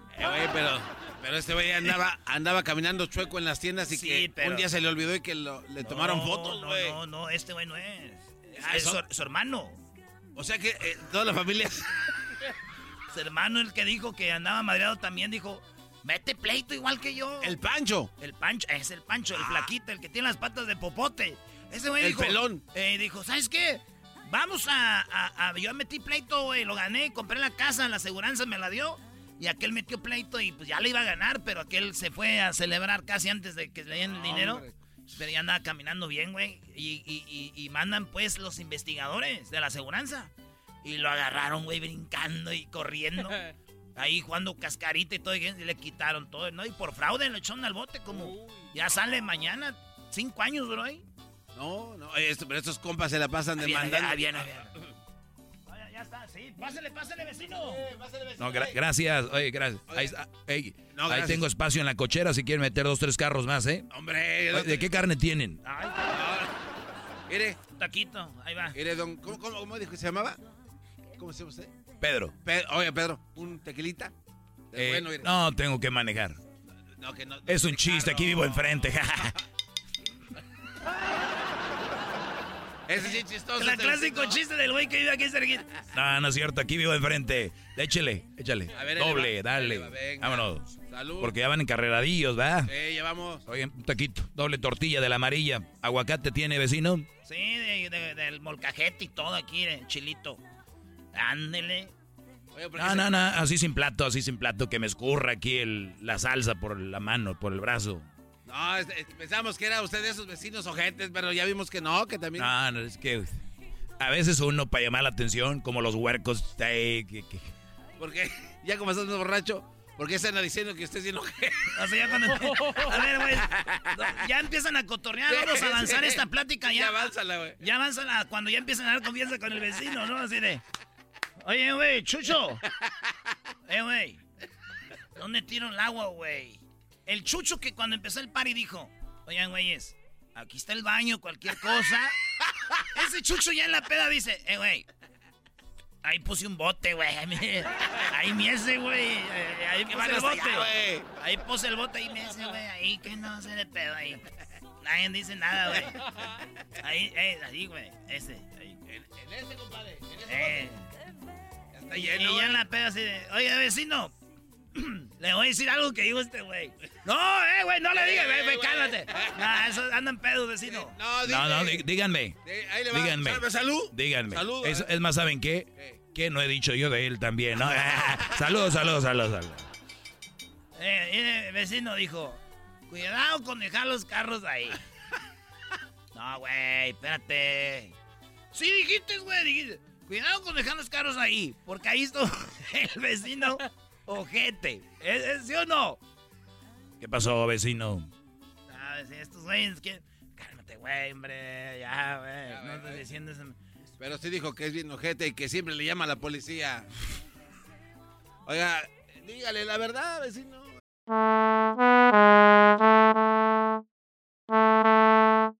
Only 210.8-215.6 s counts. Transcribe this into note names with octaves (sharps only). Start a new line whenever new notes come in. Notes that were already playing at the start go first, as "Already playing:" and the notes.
A3
B3
G#3
A3
A3
A3
A3